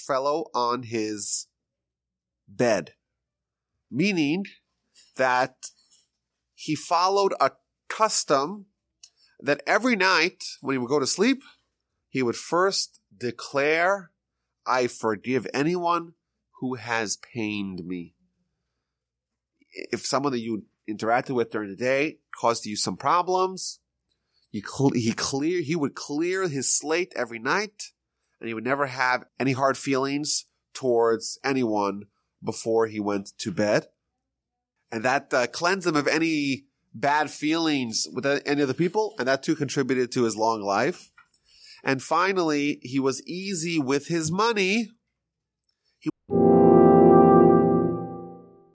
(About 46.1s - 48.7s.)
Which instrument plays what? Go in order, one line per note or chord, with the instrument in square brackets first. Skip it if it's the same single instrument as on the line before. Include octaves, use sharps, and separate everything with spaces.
[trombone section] F2 A#2 E3 G4